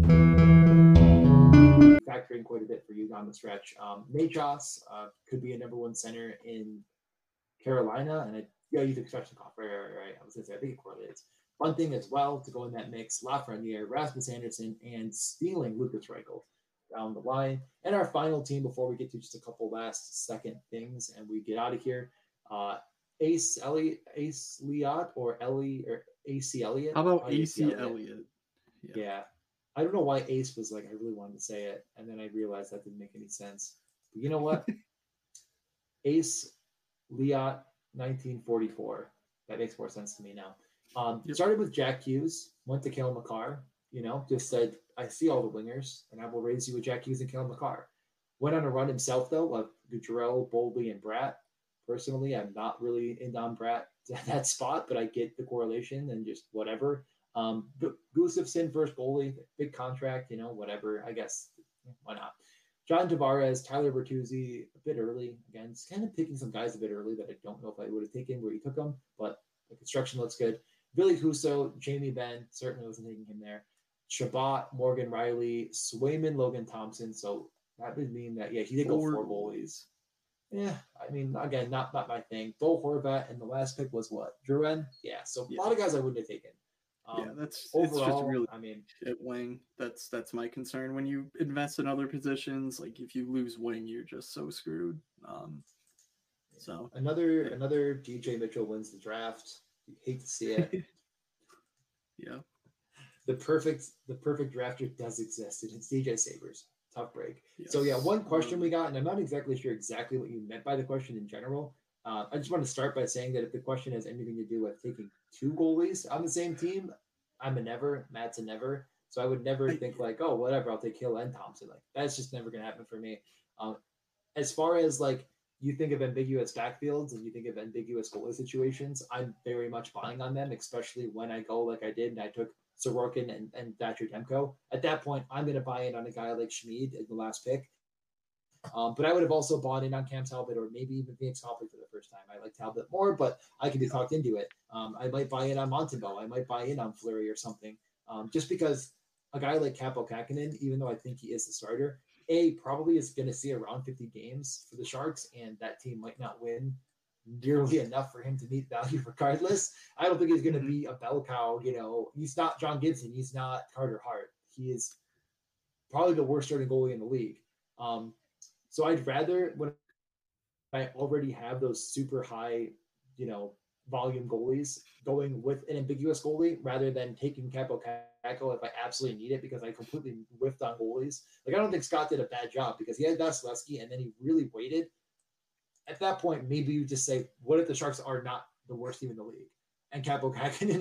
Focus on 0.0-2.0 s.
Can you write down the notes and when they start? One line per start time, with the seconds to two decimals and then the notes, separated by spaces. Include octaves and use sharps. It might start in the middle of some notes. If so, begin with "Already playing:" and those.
Already playing: E2
0.09 E3
0.38 E3
0.66 E3
0.95 E2
1.24 C#3
1.53 D4
1.81 D4